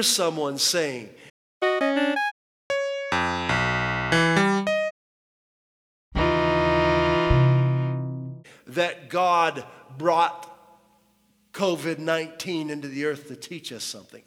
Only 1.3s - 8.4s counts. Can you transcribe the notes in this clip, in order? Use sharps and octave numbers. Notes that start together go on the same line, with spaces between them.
F#4 D#5
C#4 D#5
D4
G#5
C#5
F2
B1
E3
G3
D#5
D#2 C#3 E3 D#4 F4
C3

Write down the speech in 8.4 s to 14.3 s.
that God brought COVID 19 into the earth to teach us something,